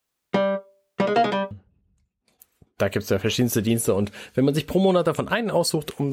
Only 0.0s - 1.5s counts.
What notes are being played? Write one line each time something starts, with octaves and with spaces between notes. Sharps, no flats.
G3
G3
G#3
A#3
G#3
G3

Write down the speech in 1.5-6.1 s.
Mhm. Da gibt's ja verschiedenste Dienste und wenn man sich pro Monat davon einen aussucht, um